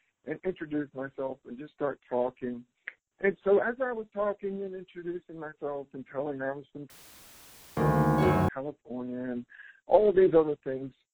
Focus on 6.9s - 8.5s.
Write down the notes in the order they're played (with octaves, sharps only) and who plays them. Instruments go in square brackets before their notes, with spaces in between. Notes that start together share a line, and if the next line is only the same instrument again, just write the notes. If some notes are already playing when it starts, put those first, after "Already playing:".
[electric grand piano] D2 D#3 [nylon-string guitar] A#3
[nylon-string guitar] F#2 F#4 C#5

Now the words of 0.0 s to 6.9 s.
and introduce myself and just start talking. And so as I was talking and introducing myself and telling her I was from